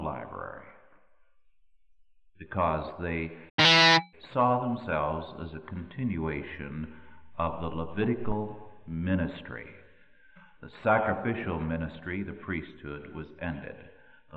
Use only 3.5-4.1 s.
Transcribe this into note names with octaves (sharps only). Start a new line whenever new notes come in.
D#3
E3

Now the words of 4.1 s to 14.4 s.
saw themselves as a continuation of the Levitical ministry. The sacrificial ministry, the priesthood, was ended. The